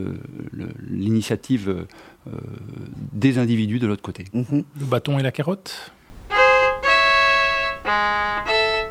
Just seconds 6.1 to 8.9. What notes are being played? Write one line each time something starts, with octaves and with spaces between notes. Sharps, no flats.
G#4 C5
C#5 E5
G#3
A4 E5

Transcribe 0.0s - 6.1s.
l'initiative des individus de l'autre côté. Mm-hmm. Le bâton et la carotte?